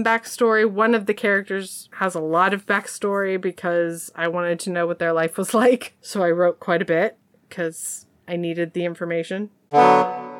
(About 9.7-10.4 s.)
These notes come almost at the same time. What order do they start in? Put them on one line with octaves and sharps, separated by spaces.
D3 B3 F#3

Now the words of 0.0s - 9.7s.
backstory. One of the characters has a lot of backstory because I wanted to know what their life was like. So I wrote quite a bit because I needed the information.